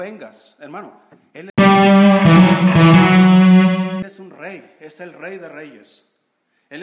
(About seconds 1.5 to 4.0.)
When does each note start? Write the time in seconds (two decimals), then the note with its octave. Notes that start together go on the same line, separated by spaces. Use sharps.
1.58 G3
2.25 E3
2.36 F#3
2.75 E3
2.94 F#3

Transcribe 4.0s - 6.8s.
es un rey, es el rey de reyes. Él